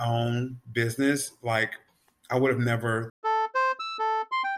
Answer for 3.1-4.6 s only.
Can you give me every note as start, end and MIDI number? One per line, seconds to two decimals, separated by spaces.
3.24 3.45 69
3.55 3.72 72
3.79 3.97 88
3.99 4.22 69
4.32 4.42 84
4.44 4.55 79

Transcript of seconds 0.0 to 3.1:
own business, like I would have never